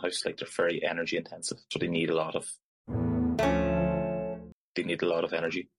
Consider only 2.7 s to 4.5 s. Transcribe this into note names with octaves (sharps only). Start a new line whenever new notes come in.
E2 A2 B3
D2 F3 A3 C#4